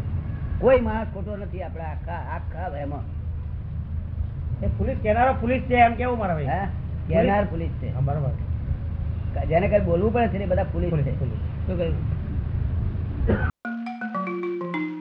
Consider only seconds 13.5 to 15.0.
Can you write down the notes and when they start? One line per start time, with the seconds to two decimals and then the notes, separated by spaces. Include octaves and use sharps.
13.65 A#3
13.86 F#5
14.01 A3
14.15 F#3
14.27 F4
14.43 F4
14.61 F3
14.74 D#4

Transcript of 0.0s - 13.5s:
કોઈ માણસ ખોટો નથી આપણા આખા આખા એમાં એ પોલીસ કેનારો પોલીસ છે એમ કેવું મારા ભાઈ? હા? કહેનાર પોલીસ છે. હા, બરોબર. જેને કઈ બોલવું પડે છે ને બધા પોલીસ છે શું કહ્યું?